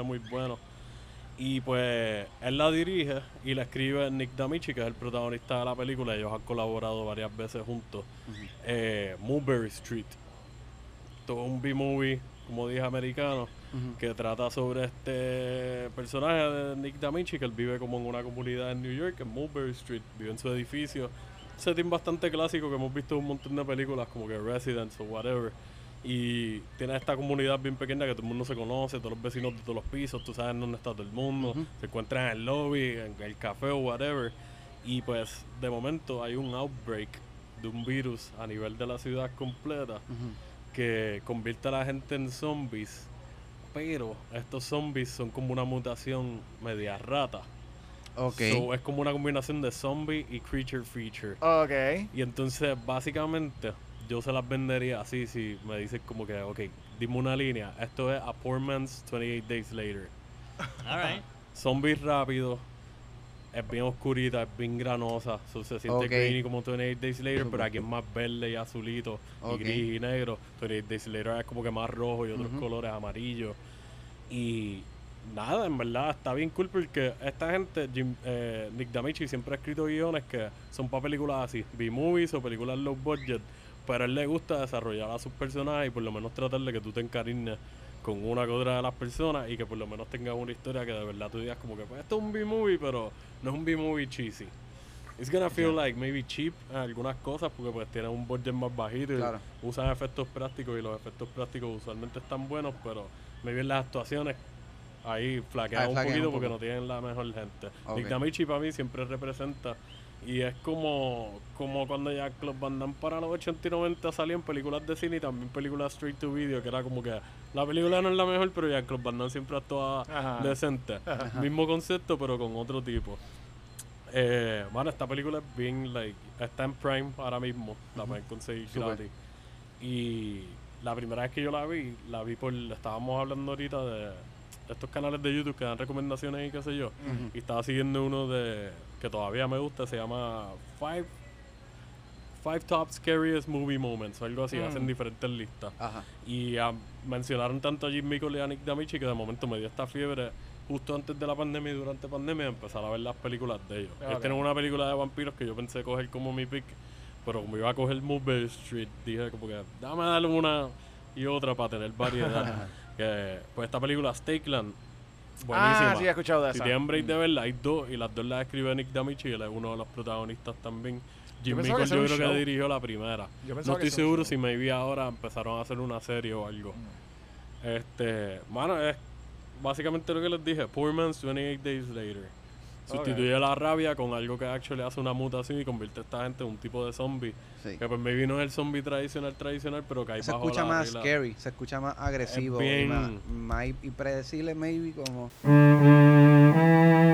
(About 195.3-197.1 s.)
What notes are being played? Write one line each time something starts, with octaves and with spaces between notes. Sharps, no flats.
D3
D3
E3